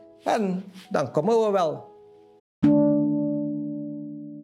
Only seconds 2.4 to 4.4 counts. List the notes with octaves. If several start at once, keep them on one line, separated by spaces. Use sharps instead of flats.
D#3 A3 D4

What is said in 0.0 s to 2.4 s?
en dan komen we wel.